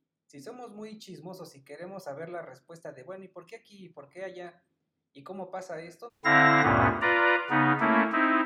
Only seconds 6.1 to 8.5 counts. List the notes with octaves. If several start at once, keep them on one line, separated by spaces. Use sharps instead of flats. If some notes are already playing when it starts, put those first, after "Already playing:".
D3 C4 E4 F5 A#6
D2 G2 A#2 B3 C#4
F4 B4 D5 A#5
C#3 B3 D#4
A3 A#3 C#4 E4
C4 D#4 E4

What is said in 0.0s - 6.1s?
Si somos muy chismosos y queremos saber la respuesta de, bueno, ¿y por qué aquí? ¿Y por qué allá? ¿Y cómo pasa esto?